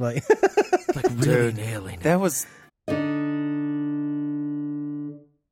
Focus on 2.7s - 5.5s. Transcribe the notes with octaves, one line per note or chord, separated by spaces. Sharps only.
D3 D#4 D#5